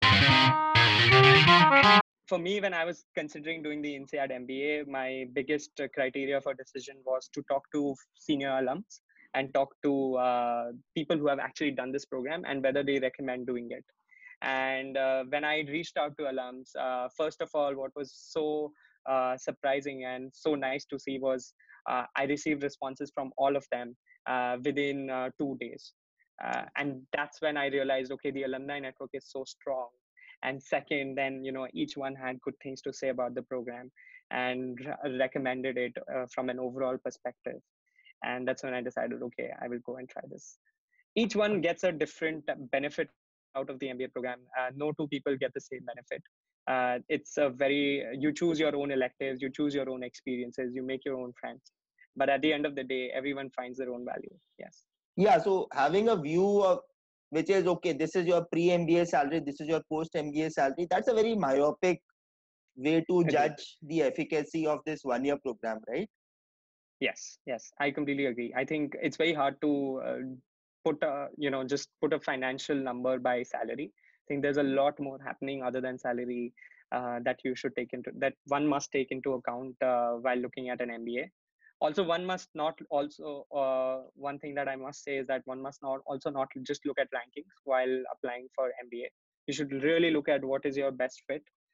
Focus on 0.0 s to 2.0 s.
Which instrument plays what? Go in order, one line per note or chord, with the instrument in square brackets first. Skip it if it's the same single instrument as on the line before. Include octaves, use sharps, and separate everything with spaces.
[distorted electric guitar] G#2 [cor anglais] C4
[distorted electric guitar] G2
C#3
[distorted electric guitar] C3 [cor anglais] D#4
[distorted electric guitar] A#2
G#2
A#2
[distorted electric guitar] C3 [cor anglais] G4
[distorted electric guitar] C#3
D#3
[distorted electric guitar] F3 [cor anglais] F4
[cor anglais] D#4
C#4
[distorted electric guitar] G3 [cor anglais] G#3